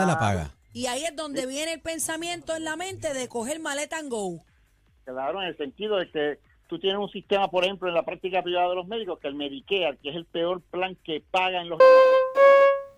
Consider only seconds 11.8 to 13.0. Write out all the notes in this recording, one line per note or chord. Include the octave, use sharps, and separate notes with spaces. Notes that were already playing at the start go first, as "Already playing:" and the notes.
Already playing: C5
C#5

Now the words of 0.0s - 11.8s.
Claro. paga. Y ahí es donde viene el pensamiento en la mente de coger maleta and go. Claro, en el sentido de que tú tienes un sistema, por ejemplo, en la práctica privada de los médicos, que el Medicare, que es el peor plan que paga en los